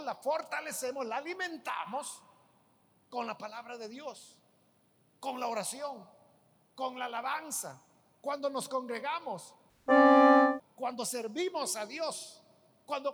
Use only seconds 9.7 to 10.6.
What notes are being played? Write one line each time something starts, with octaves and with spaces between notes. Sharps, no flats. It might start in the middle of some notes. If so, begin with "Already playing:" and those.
C4 C#4 D5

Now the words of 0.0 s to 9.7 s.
la fortalecemos, la alimentamos con la palabra de Dios, con la oración, con la alabanza, cuando nos congregamos,